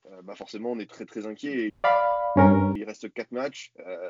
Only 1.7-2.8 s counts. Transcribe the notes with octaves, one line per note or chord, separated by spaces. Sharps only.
D5 F5 B5
G2 C#4 A#4